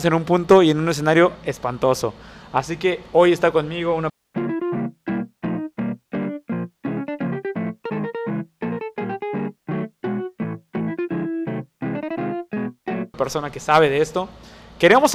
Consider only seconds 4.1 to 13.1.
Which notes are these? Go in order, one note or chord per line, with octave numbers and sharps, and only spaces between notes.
D3 F#3 A#3 F4
E4
F4
C#3 E3 G3 A#3
B2 G3 A#3 E4
A#2 F3 A3 D#4
B2 G3 A#3
D3 G3 A#3 D4
A#2 F3 A#3
C3 E3 G#3 C#4
C#4
D4
C#3 F3 A#3 C#4
G4
G4
A2 F3 A3
A#4
D#3 G#3 A4
A#4
A#4
C#3 E3 G#3
A#2 F3 A#3 A4
A#4
A4
A#2 G3 A#3 G#4
G4
G#4
D3 G3 A#3
D#3 F#3 A3
B2 G#3 F#4
A2 E3 A3
A2 E3 A3 F#4
E4
F4
D3 F3 G#3 E4
C3 D#3 F#3 A3
C3 E3 G#3
D4
D#4
E4
C3 D#3 G#3 F4
B2 G#3
A#2 F#3 A3 F#4